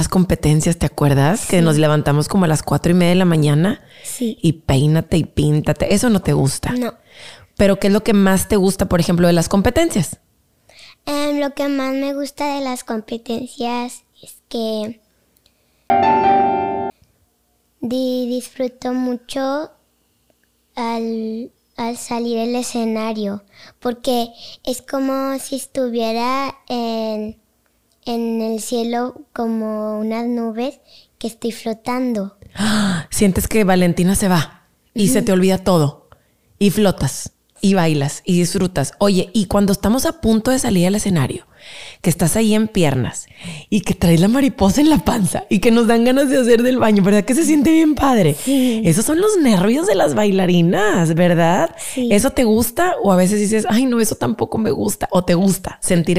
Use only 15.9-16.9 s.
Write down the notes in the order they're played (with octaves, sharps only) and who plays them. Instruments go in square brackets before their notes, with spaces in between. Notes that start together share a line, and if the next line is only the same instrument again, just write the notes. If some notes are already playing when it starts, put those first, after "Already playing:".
Already playing: [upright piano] F5 G5
A5
G5